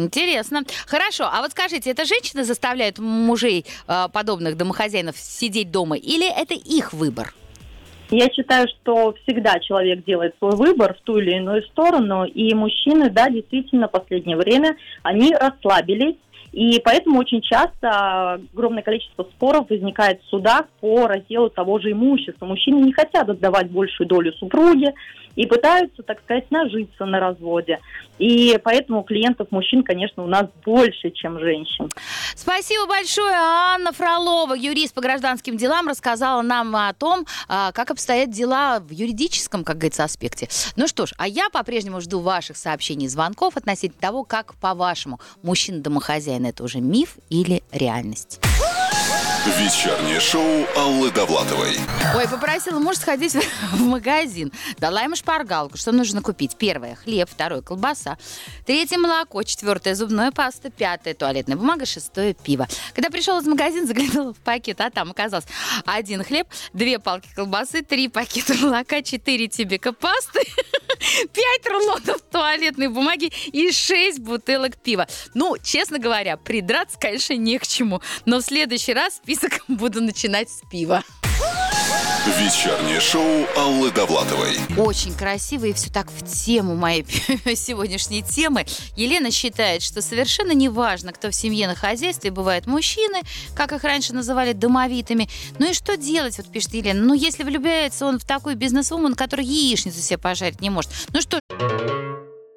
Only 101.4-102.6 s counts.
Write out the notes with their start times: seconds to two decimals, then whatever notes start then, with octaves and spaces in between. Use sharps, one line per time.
101.50 F#2
101.60 B2
101.69 A2
101.78 A#2
101.88 C#3